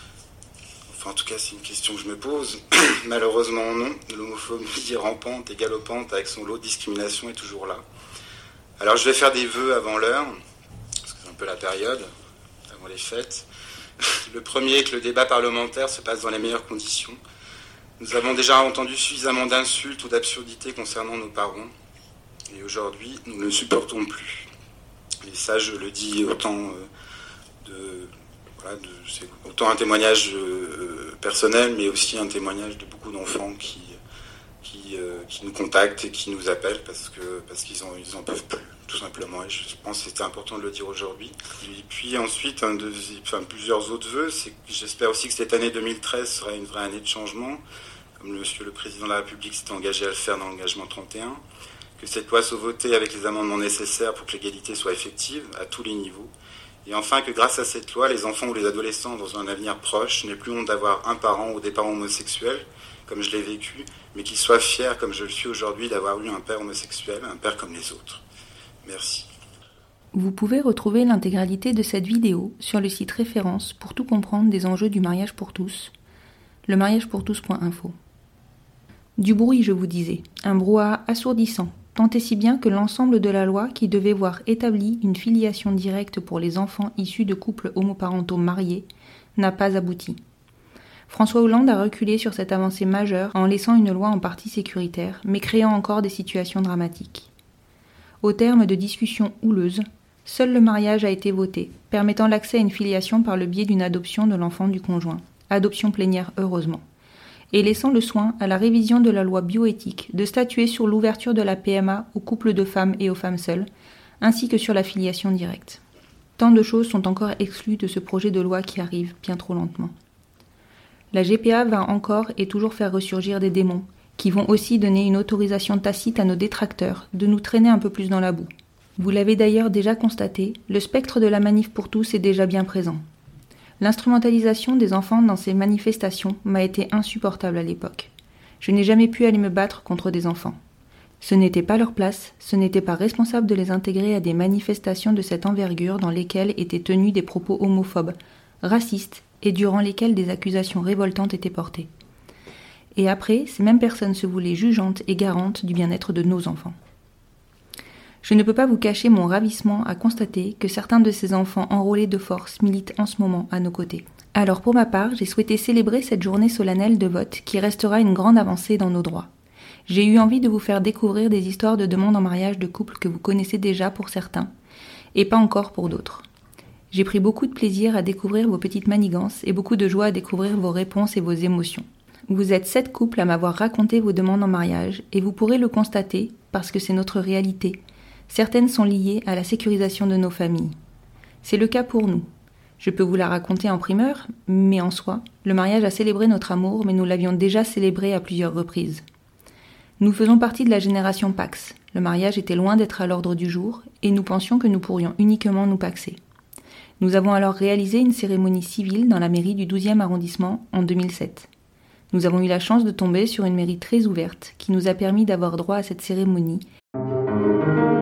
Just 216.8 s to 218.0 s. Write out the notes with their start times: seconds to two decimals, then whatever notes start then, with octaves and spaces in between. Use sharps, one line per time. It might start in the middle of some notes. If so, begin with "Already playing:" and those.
216.94 C3
217.11 C3
217.27 G#2
217.44 D#4
217.61 D#3
217.77 A#3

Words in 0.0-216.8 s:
Enfin, en tout cas, c'est une question que je me pose. Malheureusement, non. L'homophobie rampante et galopante avec son lot de discrimination est toujours là. Alors, je vais faire des vœux avant l'heure, parce que c'est un peu la période les fêtes. Le premier est que le débat parlementaire se passe dans les meilleures conditions. Nous avons déjà entendu suffisamment d'insultes ou d'absurdités concernant nos parents. Et aujourd'hui, nous ne supportons plus. Et ça, je le dis autant euh, autant un témoignage euh, personnel, mais aussi un témoignage de beaucoup d'enfants qui, qui, euh, qui, nous contactent et qui nous appellent parce que parce qu'ils en, ils en peuvent plus tout simplement. Et je pense que c'était important de le dire aujourd'hui. Et puis ensuite, plusieurs autres vœux, c'est j'espère aussi que cette année 2013 sera une vraie année de changement, comme Monsieur le Président de la République s'est engagé à le faire dans l'engagement 31, que cette loi soit votée avec les amendements nécessaires pour que l'égalité soit effective à tous les niveaux. Et enfin, que grâce à cette loi, les enfants ou les adolescents dans un avenir proche n'aient plus honte d'avoir un parent ou des parents homosexuels, comme je l'ai vécu, mais qu'ils soient fiers, comme je le suis aujourd'hui, d'avoir eu un père homosexuel, un père comme les autres. Merci. Vous pouvez retrouver l'intégralité de cette vidéo sur le site référence pour tout comprendre des enjeux du mariage pour tous, le mariagepourtous.info. Du bruit, je vous disais, un brouhaha assourdissant, tant et si bien que l'ensemble de la loi qui devait voir établie une filiation directe pour les enfants issus de couples homoparentaux mariés n'a pas abouti. François Hollande a reculé sur cette avancée majeure en laissant une loi en partie sécuritaire, mais créant encore des situations dramatiques. Au terme de discussions houleuses, seul le mariage a été voté, permettant l'accès à une filiation par le biais d'une adoption de l'enfant du conjoint, adoption plénière heureusement, et laissant le soin à la révision de la loi bioéthique de statuer sur l'ouverture de la PMA aux couples de femmes et aux femmes seules, ainsi que sur la filiation directe. Tant de choses sont encore exclues de ce projet de loi qui arrive bien trop lentement. La GPA va encore et toujours faire ressurgir des démons, qui vont aussi donner une autorisation tacite à nos détracteurs de nous traîner un peu plus dans la boue. Vous l'avez d'ailleurs déjà constaté, le spectre de la manif pour tous est déjà bien présent. L'instrumentalisation des enfants dans ces manifestations m'a été insupportable à l'époque. Je n'ai jamais pu aller me battre contre des enfants. Ce n'était pas leur place, ce n'était pas responsable de les intégrer à des manifestations de cette envergure dans lesquelles étaient tenus des propos homophobes, racistes et durant lesquelles des accusations révoltantes étaient portées. Et après, ces mêmes personnes se voulaient jugeantes et garantes du bien-être de nos enfants. Je ne peux pas vous cacher mon ravissement à constater que certains de ces enfants enrôlés de force militent en ce moment à nos côtés. Alors pour ma part, j'ai souhaité célébrer cette journée solennelle de vote qui restera une grande avancée dans nos droits. J'ai eu envie de vous faire découvrir des histoires de demandes en mariage de couples que vous connaissez déjà pour certains, et pas encore pour d'autres. J'ai pris beaucoup de plaisir à découvrir vos petites manigances et beaucoup de joie à découvrir vos réponses et vos émotions. Vous êtes sept couples à m'avoir raconté vos demandes en mariage et vous pourrez le constater parce que c'est notre réalité. Certaines sont liées à la sécurisation de nos familles. C'est le cas pour nous. Je peux vous la raconter en primeur, mais en soi, le mariage a célébré notre amour, mais nous l'avions déjà célébré à plusieurs reprises. Nous faisons partie de la génération Pax. Le mariage était loin d'être à l'ordre du jour, et nous pensions que nous pourrions uniquement nous paxer. Nous avons alors réalisé une cérémonie civile dans la mairie du 12e arrondissement en 2007. Nous avons eu la chance de tomber sur une mairie très ouverte qui nous a permis d'avoir droit à cette cérémonie